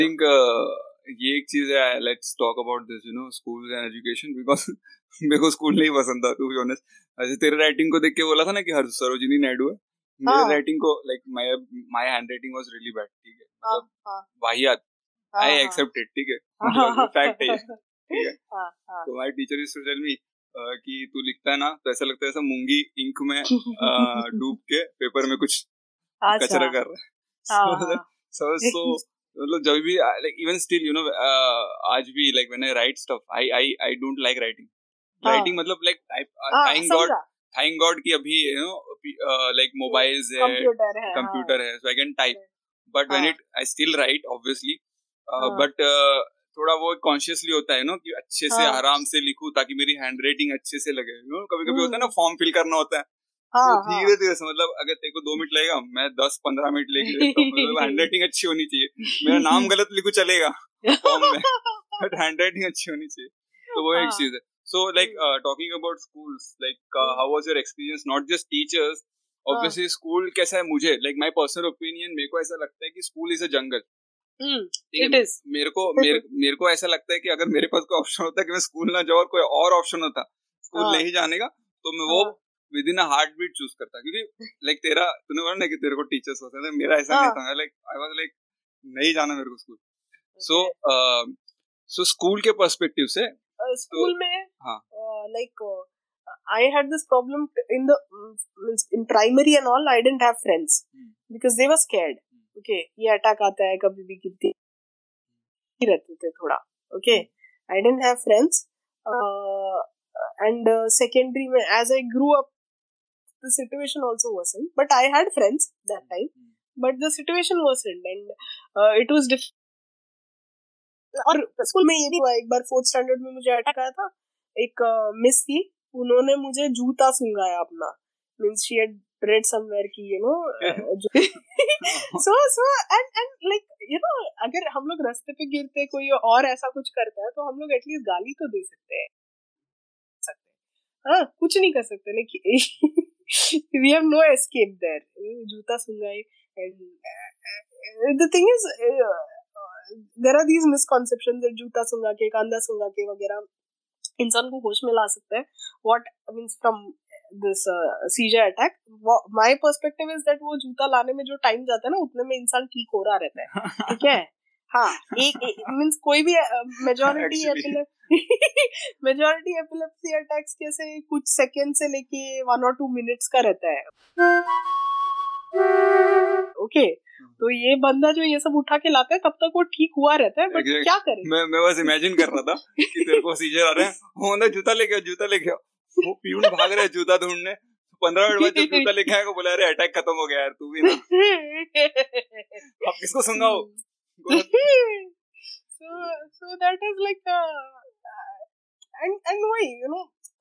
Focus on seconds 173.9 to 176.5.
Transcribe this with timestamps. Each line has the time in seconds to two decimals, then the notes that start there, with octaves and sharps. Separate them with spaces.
174.18 F4 F5 G6
174.46 B5 C#6
174.62 C#6
175.52 F#4 G4 E5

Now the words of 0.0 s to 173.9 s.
think uh, ये एक चीज़ है let's talk about this you know school and education because मेरे को school नहीं पसंद था to be honest ऐसे तेरे राइटिंग को देख के बोला था ना कि हर सरोजिनी नायडू है मेरे राइटिंग को like my my handwriting was really bad ठीक है? मतलब वाहियात। आई एक्सेप्ट इट ठीक है? फैक्ट है ठीक है? तो my teacher to tell me कि तू लिखता है ना तो ऐसा लगता है ऐसा मूँगी इंक में डूब के पेपर में कुछ कचरा कर रहा है। सो सो मतलब जब भी like even still you know आज भी like when I write stuff I I I don't like writing writing मतलब like thank God thank God कि अभी यू नो लाइक मोबाइल्स है कंप्यूटर है so I can type but when it I still write obviously but थोड़ा वो consciously होता है ना कि अच्छे से हाँ. आराम से लिखूं ताकि मेरी हैंड राइटिंग अच्छे से लगे यू नो कभी कभी होता है ना फॉर्म। फिल करना होता है। धीरे धीरे से मतलब अगर तेरे को दो मिनट लगेगा मैं दस पंद्रह मिनट लेके मतलब हैंड राइटिंग अच्छी होनी चाहिए। मेरा नाम गलत लिखू चलेगा बट हैंड राइटिंग अच्छी होनी चाहिए। तो वो एक हाँ। चीज़ है। So like talking about schools like how was your experience not just teachers obviously school कैसा है मुझे लाइक माय पर्सनल ओपिनियन मेरे को ऐसा लगता है कि स्कूल इज़ अ जंगल हम्म, मेरे को मेरे मेरे को ऐसा लगता है कि अगर मेरे पास कोई ऑप्शन होता है कि मैं स्कूल ना जाऊँ और कोई और ऑप्शन होता स्कूल हाँ, नहीं जाने का तो मैं वो within heart beat choose करता क्योंकि लाइक तेरा तूने बोला ना कि तेरे को टीचर्स होते थे मेरा ऐसा नहीं हाँ। था लाइक आई वाज लाइक नहीं जाना मेरे को स्कूल सो सो स्कूल के पर्सपेक्टिव से स्कूल तो, में हाँ like I had this problem in the in primary and all. I didn't have friends hmm. because they were scared. Okay ये अटैक आता है कभी भी गिरती रहते थे थोड़ा okay I didn't have friends and secondary में as I grew up the situation also worsened but i had friends that time but the situation worsened and uh, it was different और स्कूल में ये भी हुआ एक बार fourth standard में मुझे अटैक आया था एक मिस uh, थी उन्होंने मुझे जूता सुंगाया अपना means she had read somewhere कि you know so so and and like you know अगर हम लोग रास्ते पे गिरते कोई और ऐसा कुछ करता है तो हम लोग एटलीस्ट गाली तो दे सकते हैं सकते हाँ कुछ नहीं कर सकते लेकिन we have no escape there जूता सुंगाई and the thing is there are these misconception जूता सुंगा के कांदा सुंगा के वगैरह इंसान को होश में ला सकता है। What means from this seizure attack my perspective is that वो जूता लाने में जो टाइम जाता है ना उतने में इंसान ठीक हो रहा रहता है। ठीक है? हाँ एक मींस कोई भी मेजोरिटी मेजोरिटी एपिलेप्सी अटैक्स कैसे कुछ सेकंड से लेके वन और टू मिनट्स का रहता है